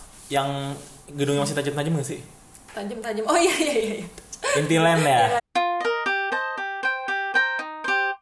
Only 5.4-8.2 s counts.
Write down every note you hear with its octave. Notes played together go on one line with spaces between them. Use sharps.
F4
A#4 D#5
G4
C5 D#5 A5
G4
C5 G5
G4
C5 G5 A#5
D#4
G4 C5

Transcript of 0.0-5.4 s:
yang gedungnya masih tajam-tajam gak sih tajam-tajam oh iya iya iya iya. Intiland Yang ya?